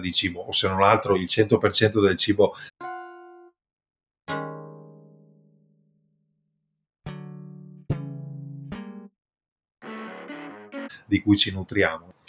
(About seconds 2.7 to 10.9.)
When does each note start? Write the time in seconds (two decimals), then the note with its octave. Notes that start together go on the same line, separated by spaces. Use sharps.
2.81 F4 F#5
4.28 D#3 G3 G#3 C#4
7.06 D3 F#3
7.89 C#3 E3 G3 C#4
8.72 G3 G#3 A#3
9.83 C#2 A3
10.07 A2 F#3
10.29 E3 D4
10.49 G#2
10.74 A#3 C#4